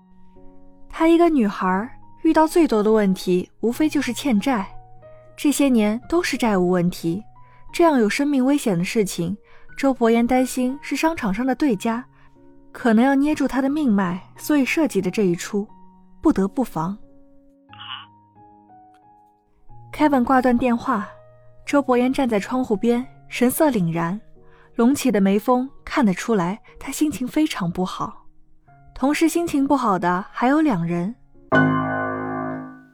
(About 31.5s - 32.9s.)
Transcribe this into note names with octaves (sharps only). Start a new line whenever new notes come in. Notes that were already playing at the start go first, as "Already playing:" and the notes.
G#1 C6 F#6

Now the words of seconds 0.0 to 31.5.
她一个女孩，遇到最多的问题无非就是欠债，这些年都是债务问题。这样有生命危险的事情，周伯言担心是商场上的对家，可能要捏住他的命脉，所以设计的这一出，不得不防。好。Kevin 挂断电话，周伯言站在窗户边，神色凛然。隆起的眉峰看得出来，他心情非常不好。同时心情不好的还有两人。